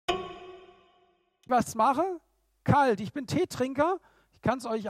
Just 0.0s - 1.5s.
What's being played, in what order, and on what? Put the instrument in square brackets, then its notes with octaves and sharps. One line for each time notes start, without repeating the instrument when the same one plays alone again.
[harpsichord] F4 F#4 F5